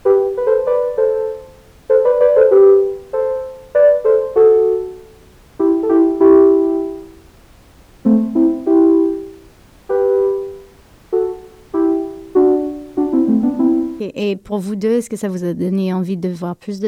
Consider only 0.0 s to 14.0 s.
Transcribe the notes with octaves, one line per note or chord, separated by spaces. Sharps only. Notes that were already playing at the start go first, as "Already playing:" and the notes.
G4 B4
B4
A4 C5
B4 D5
A4 C5
A4 C5
B4 D5
B4 D5
A4 C5
G4 B4
A4 C5
B4 D5
A4 C5
F#4 A4
E4 G4
A4
E4 G4
E4 G4
A3 C4
C4 E4
E4 G4
G4 B4
F#4 A4
E4 G4
D4 F#4
D4 F#4
C4 E4
A3 C4
B3 D4
C4 E4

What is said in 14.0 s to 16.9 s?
Et pour vous deux, est-ce que ça vous a donné envie de voir plus de